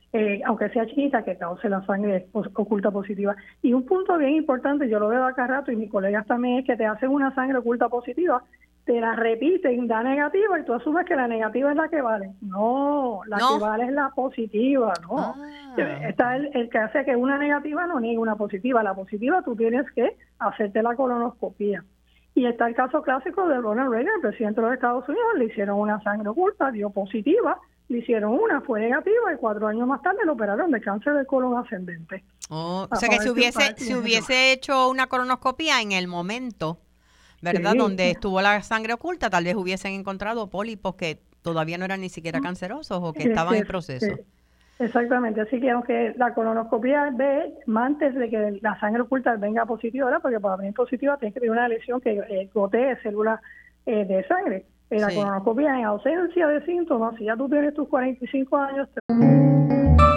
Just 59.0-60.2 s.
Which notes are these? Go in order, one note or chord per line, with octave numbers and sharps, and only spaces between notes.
A#3
D3 C4 C#4
B3 C#4
D#2
D5 D6 E6